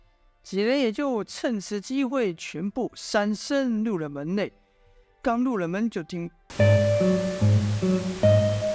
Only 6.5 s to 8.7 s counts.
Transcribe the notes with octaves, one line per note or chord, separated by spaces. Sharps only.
G#2 D5
F#3
G#2
F#3
G#2 D#5